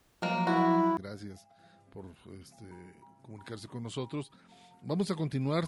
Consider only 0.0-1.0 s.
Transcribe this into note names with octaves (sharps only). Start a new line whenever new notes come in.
F3 F#3 G#3 A#3
E4 F#4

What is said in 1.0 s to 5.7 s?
gracias por este, comunicarse con nosotros. Vamos a continuar.